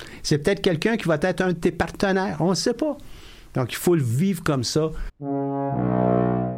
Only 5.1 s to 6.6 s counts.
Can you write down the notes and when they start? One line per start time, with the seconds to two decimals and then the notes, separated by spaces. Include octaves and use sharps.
5.21 C#3
5.72 B1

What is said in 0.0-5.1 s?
C'est peut-être quelqu'un qui va être un de tes partenaires. On ne sait pas. Donc, il faut le vivre comme ça,